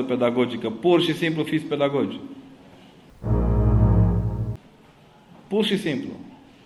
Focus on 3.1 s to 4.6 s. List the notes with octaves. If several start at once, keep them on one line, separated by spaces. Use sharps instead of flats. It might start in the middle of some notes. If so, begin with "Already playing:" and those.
A#1 G#2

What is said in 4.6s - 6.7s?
Pur și simplu.